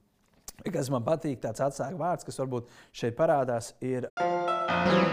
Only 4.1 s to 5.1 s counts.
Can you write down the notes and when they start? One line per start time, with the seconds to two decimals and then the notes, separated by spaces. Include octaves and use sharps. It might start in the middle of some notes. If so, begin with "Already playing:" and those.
4.17 F3 F5
4.48 E5
4.68 A#1 F2 F4
4.86 E3 F#3 G3 C4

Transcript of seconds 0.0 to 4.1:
Kas man patīk, tāds atsāka vārds, kas varbūt šeit parādās, ir.